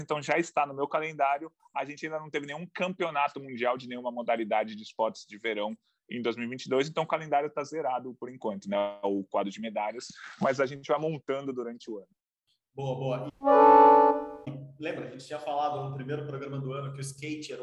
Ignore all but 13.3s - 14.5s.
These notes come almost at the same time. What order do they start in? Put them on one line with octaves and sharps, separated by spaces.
C#4 D5 B4 A4 D4